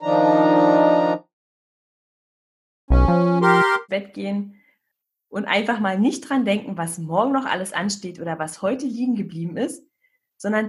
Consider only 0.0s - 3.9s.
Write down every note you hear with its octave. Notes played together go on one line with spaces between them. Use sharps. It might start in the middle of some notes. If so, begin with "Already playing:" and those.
D#3 F3 D4 D#4 A#5
B1 C#4
F3
G4 A#4 C6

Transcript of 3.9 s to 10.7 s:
Bett gehen, und einfach mal nicht dran denken, was morgen noch alles ansteht oder was heute liegen geblieben ist, sondern